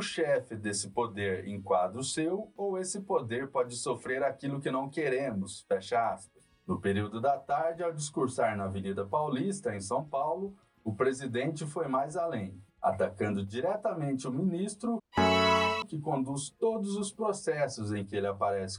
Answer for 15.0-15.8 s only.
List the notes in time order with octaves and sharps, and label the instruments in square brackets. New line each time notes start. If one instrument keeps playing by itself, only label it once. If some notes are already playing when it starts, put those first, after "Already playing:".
[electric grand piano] F#2 G#5 [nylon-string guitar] A3 [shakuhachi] E5 [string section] B5 C#6 E6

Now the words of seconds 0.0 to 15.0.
chefe desse poder enquadra o seu, ou esse poder pode sofrer aquilo que não queremos, fecha aspas. No período da tarde, ao discursar na Avenida Paulista, em São Paulo, o presidente foi mais além, atacando diretamente o ministro